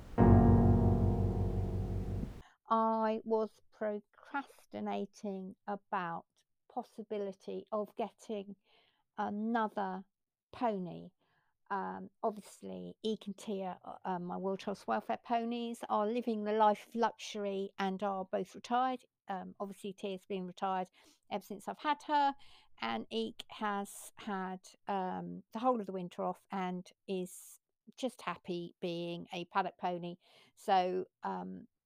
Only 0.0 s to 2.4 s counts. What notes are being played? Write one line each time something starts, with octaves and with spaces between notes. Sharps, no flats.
G1 F#2 A#2 A#3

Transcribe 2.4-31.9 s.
I was procrastinating about possibility of getting another pony. Um, obviously, Eek and Tia, uh, my World Trust Welfare ponies, are living the life of luxury and are both retired um, obviously Tia's been retired ever since I've had her, and Eek has had um, the whole of the winter off and is just happy being a paddock pony. So um,